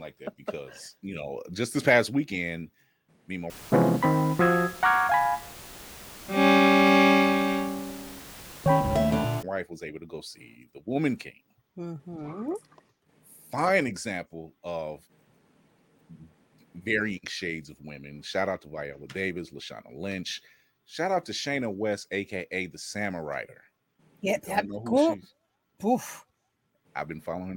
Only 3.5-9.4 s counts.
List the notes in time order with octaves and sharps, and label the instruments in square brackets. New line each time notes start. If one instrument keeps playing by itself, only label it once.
[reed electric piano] C3 E3 F3 G#3 B3 C#4
D#3 C4 B5
F3 F#4 D#6 E6 G#6
F#5 A#5 C#6 D6 F6 G#6
F5 G#5 B5
[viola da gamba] G3 C#4
[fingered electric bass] D#3 C#4 [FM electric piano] C#5 G5 B5
[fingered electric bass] F1 C#2 G#2
[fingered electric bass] D#2 A3 [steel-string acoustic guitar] E5
[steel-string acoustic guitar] D3
[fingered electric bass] A#2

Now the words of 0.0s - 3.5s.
like that because you know just this past weekend, me and my